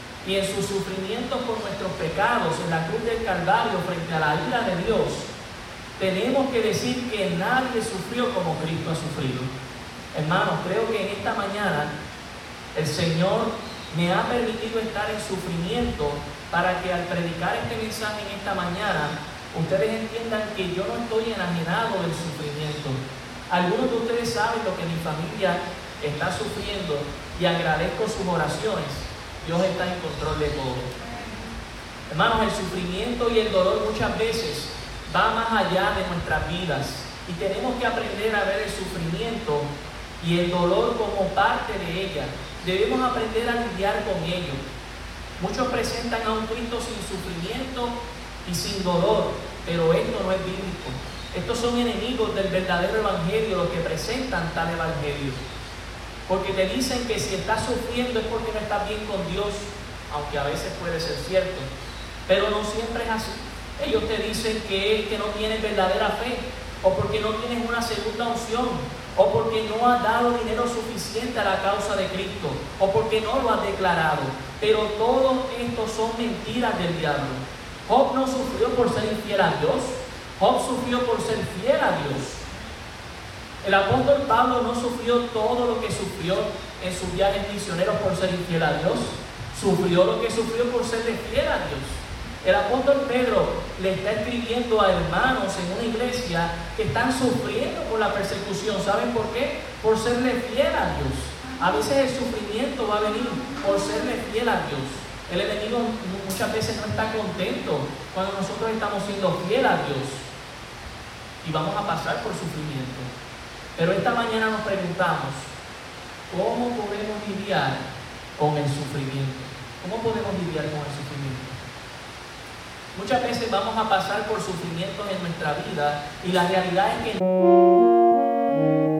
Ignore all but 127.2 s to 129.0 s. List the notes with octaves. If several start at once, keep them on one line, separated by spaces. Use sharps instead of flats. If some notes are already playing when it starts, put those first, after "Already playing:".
Already playing: F#3
F4
A#3
C#4
D#3